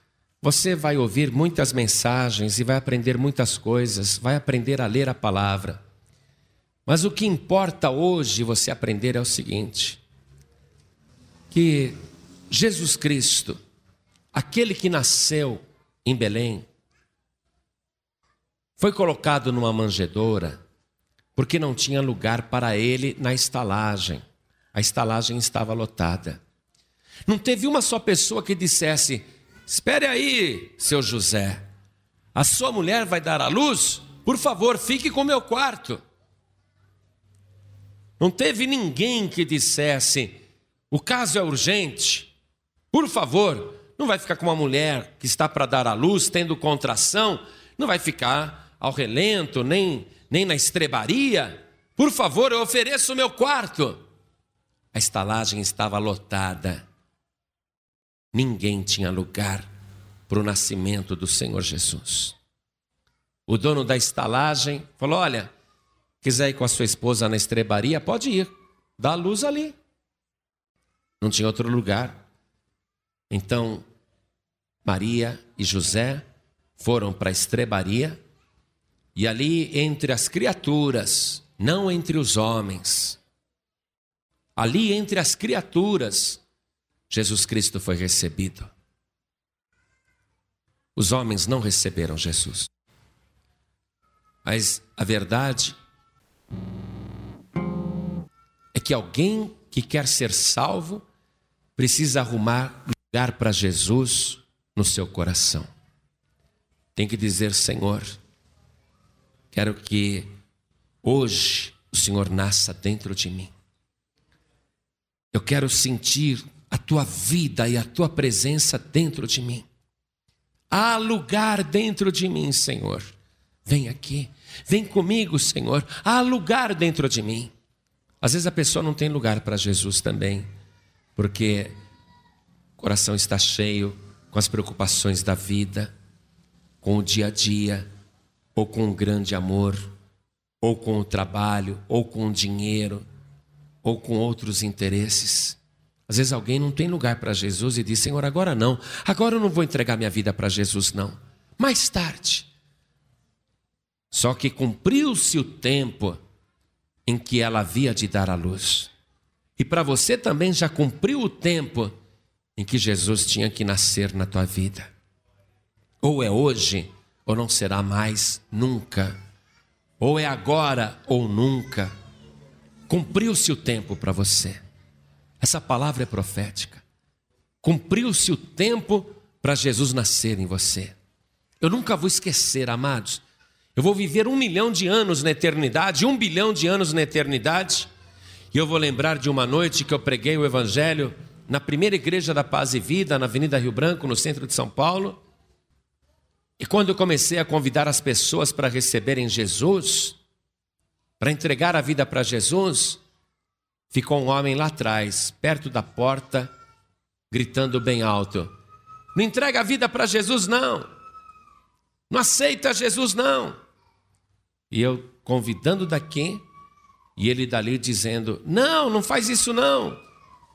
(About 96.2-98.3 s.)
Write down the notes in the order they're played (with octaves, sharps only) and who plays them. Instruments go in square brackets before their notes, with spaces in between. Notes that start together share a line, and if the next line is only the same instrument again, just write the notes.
[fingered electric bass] B1 G#2 F#3
[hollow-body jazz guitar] E2 F3 [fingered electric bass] D3 G3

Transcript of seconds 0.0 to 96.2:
Você vai ouvir muitas mensagens e vai aprender muitas coisas, vai aprender a ler a palavra. Mas o que importa hoje você aprender é o seguinte: que Jesus Cristo, aquele que nasceu em Belém, foi colocado numa manjedoura porque não tinha lugar para ele na estalagem. A estalagem estava lotada. Não teve uma só pessoa que dissesse: Espere aí, seu José, a sua mulher vai dar à luz? Por favor, fique com meu quarto. Não teve ninguém que dissesse: O caso é urgente, por favor, não vai ficar com uma mulher que está para dar à luz, tendo contração, não vai ficar ao relento, nem, nem na estrebaria. Por favor, eu ofereço o meu quarto. A estalagem estava lotada. Ninguém tinha lugar para o nascimento do Senhor Jesus. O dono da estalagem falou: Olha, quiser ir com a sua esposa na estrebaria, pode ir, dá a luz ali. Não tinha outro lugar. Então, Maria e José foram para a estrebaria e ali entre as criaturas, não entre os homens, ali entre as criaturas, Jesus Cristo foi recebido. Os homens não receberam Jesus. Mas a verdade